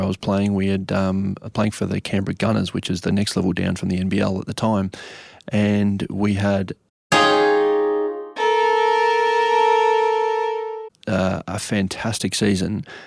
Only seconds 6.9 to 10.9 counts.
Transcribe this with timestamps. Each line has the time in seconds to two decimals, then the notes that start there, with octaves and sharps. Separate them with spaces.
7.12 D#4 F4 G4 G#4 C#5
8.36 A4 A#4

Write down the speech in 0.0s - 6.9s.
I was playing. We had um, playing for the Canberra Gunners, which is the next level down from the NBL at the time, and we had